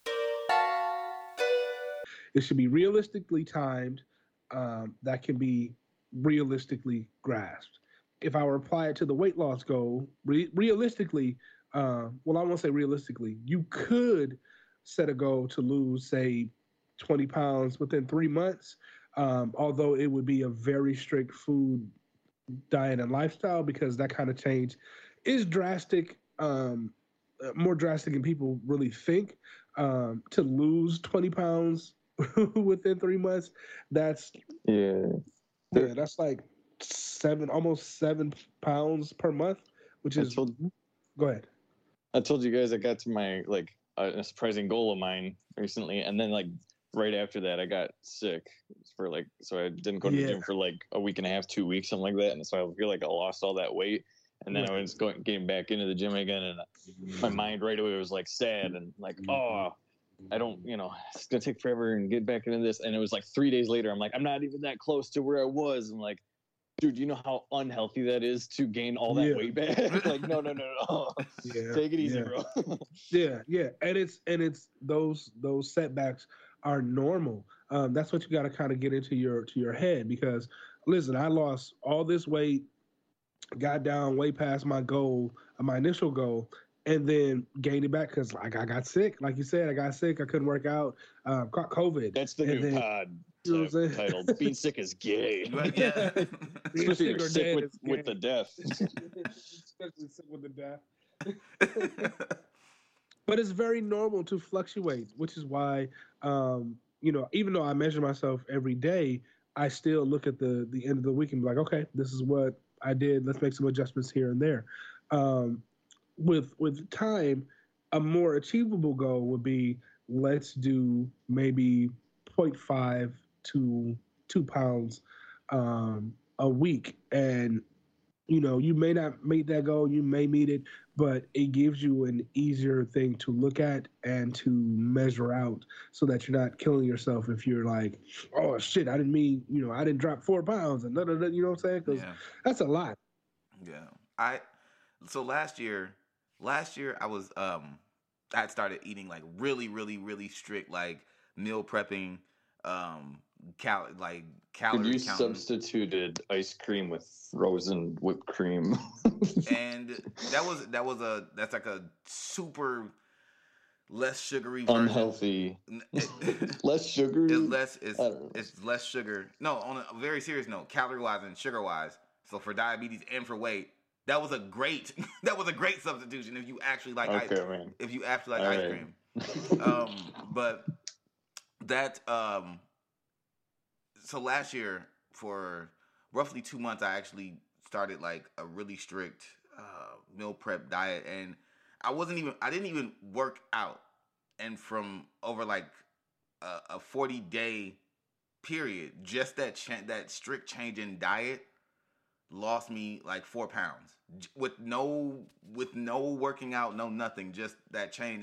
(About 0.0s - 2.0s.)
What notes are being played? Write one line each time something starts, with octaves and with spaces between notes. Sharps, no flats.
A#4 C5 D5
F#4 F5 A5 B5
B4 D5 F#5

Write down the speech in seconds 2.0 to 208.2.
It should be realistically timed, um, that can be realistically grasped. If I were apply it to the weight loss goal, re- realistically, uh, well, I won't say realistically, you could set a goal to lose, say, 20 pounds within three months, um, although it would be a very strict food diet and lifestyle because that kind of change is drastic, um, uh, more drastic than people really think. Um, to lose 20 pounds within three months, that's Yeah. Yeah, that's like seven, almost seven pounds per month, which is. told, Go ahead. I told you guys I got to my like a surprising goal of mine recently, and then like right after that I got sick for like so I didn't go to Yeah. the gym for like a week and a half, two weeks, something like that, and so I feel like I lost all that weight, and then I was going getting back into the gym again, and my mind right away was like sad and like oh. I don't, you know, it's gonna take forever and get back into this. And it was like three days later, I'm like, I'm not even that close to where I was. I'm like, dude, you know how unhealthy that is to gain all that Yeah. weight back? like, no, no, no, no. Yeah, Take it easy, yeah. bro. Yeah, yeah, and it's and it's those those setbacks are normal. Um, that's what you got to kind of get into your to your head because listen, I lost all this weight, got down way past my goal, my initial goal, and then gained it back because like I got sick. Like you said, I got sick. I couldn't work out. Uh, caught COVID. That's the And new then- pod You know t- title. Being sick is gay. But yeah. Especially sick you're sick with, is with the death. Especially sick with the death. but it's very normal to fluctuate, which is why, um, you know, even though I measure myself every day, I still look at the the end of the week and be like, okay, this is what I did. Let's make some adjustments here and there. Um, with with time, a more achievable goal would be let's do maybe 0.5 to two pounds um, a week, and you know you may not meet that goal, you may meet it, but it gives you an easier thing to look at and to measure out, so that you're not killing yourself if you're like, oh shit, I didn't mean, you know, I didn't drop four pounds and da, da, da, you know what I'm saying? Because yeah. that's a lot. Yeah. I so last year last year I was um I had started eating like really, really, really strict like meal prepping, um cal like calorie you counting. substituted ice cream with frozen whipped cream. and that was that was a that's like a super less sugary version. Unhealthy. Less sugar. it's less it's, know. it's less sugar. No, on a very serious note, calorie wise and sugar wise. So for diabetes and for weight, that was a great that was a great substitution if you actually like ice cream. man. if you actually like All ice right. cream. Um, but that um, so last year for roughly two months, I actually started like a really strict uh, meal prep diet, and I wasn't even I didn't even work out, and from over like a, a forty day period, just that cha- that strict change in diet lost me like four pounds with no with no working out, no nothing, just that change.